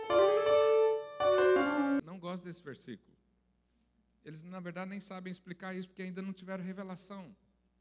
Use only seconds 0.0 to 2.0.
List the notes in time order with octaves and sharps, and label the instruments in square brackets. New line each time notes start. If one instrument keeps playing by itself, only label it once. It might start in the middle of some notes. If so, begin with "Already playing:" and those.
Already playing: [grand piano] A4
[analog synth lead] F4 [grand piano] D5
[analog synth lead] G4
G#4
A4
[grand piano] D5
[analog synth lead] F#4 [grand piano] D5
[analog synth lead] F#4 [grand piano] C5
[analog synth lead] C#4 [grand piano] F5
[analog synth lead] D4
C#4